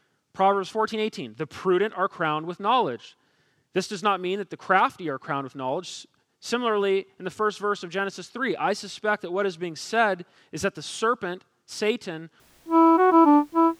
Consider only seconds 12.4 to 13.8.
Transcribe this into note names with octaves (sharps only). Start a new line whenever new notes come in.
E4
F#4
E4
D4
E4